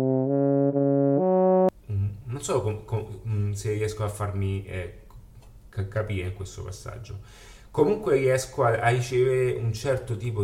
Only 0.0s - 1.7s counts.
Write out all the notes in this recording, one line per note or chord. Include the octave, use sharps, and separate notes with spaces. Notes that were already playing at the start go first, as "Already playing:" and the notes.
Already playing: C3
C#3
C#3
F#3